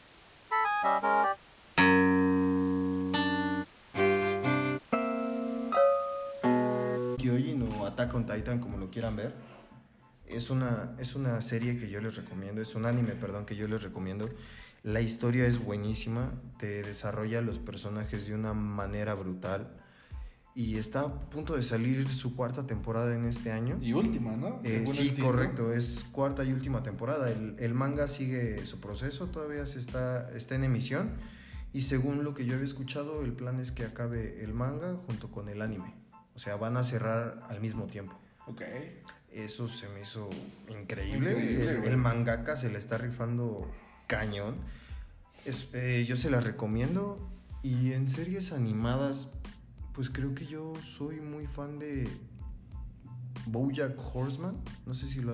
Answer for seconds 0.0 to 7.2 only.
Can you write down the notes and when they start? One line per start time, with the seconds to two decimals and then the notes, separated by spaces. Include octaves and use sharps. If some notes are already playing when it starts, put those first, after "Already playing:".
0.51 A4 B5
0.65 G#5 D#6
0.84 G3 C#4 D#5 E5
1.03 G#3 C#4 A#4
1.23 G4 D5
1.78 F#2
3.14 D4
3.93 G2 F4 G4
4.42 C3 D4 G4
4.93 A#3 C4 E5
5.72 C#5 F5 D#6 E6
6.44 B2 G#3 D#5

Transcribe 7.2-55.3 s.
Kyojin o Attack on Titan, como lo quieran ver. Es una, es una serie que yo les recomiendo, es un anime, perdón, que yo les recomiendo. La historia es buenísima, te desarrolla los personajes de una manera brutal. Y está a punto de salir su cuarta temporada en este año. Y última, ¿no? Eh, sí, correcto, es cuarta y última temporada. El, el manga sigue su proceso, todavía se está, está en emisión. Y según lo que yo había escuchado, el plan es que acabe el manga junto con el anime. O sea, van a cerrar al mismo tiempo. Ok. Eso se me hizo increíble. Increíble, el, mangaka se le está rifando cañón. Es- eh, yo se las recomiendo. Y en series animadas, pues creo que yo soy muy fan de Bojack Horseman. No sé si lo